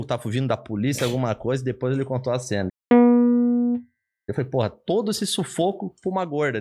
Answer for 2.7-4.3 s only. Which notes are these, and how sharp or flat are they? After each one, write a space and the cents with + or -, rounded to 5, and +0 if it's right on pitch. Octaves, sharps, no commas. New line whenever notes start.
B3 -40